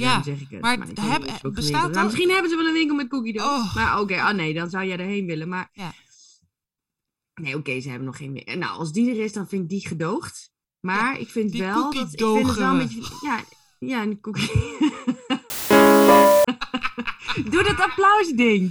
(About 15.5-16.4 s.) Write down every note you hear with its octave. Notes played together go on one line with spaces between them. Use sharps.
G#3 C#4 E4
D5 F5 B5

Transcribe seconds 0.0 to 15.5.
Ja, dan zeg ik het. maar heb- ook bestaat gewinkeld- dat? Nou, misschien hebben ze wel een winkel met cookie dough. Oh. Maar oké, ah nee, dan zou jij erheen willen. Maar Ja. nee, oké, ze hebben nog geen meer. Nou, als die er is, dan vind ik die gedoogd. Maar ik vind wel dat ik vind het wel een beetje. Ja, ja, een cookie.